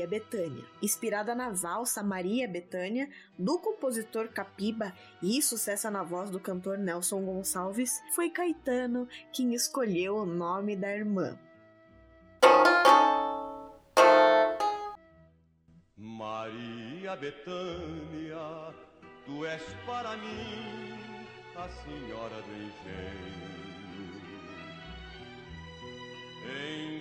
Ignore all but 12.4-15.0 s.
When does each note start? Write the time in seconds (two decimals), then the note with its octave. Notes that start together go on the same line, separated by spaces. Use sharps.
12.43 D#3 F3 F#3 C#4
12.65 F4
12.85 C#4 D#4 G4 A4
13.97 D#3 F3 A3
14.60 G#4